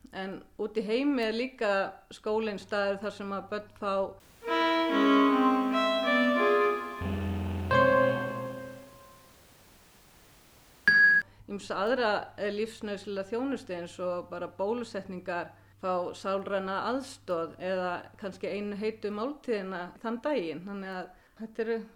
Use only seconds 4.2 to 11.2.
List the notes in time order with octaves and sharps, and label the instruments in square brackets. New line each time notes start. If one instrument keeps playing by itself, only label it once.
[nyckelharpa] E4 A#4
G#3 C#4
C4
E5
B3 D5
F4 G#4
[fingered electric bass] F2 G3
[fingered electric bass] B2 G#3 C4 [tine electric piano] C5 C#5 C6
[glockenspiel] G#6